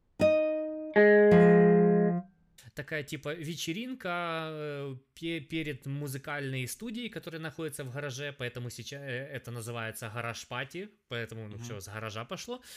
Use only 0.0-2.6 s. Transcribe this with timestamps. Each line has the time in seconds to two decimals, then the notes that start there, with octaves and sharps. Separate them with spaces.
0.19 D#4 D#5
0.96 G#3
1.31 F3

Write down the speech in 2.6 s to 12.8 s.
такая типа вечеринка э, перед музыкальной студией, которая находится в гараже, поэтому сейчас э, это называется гараж пати, поэтому ну mm-hmm. все с гаража пошло.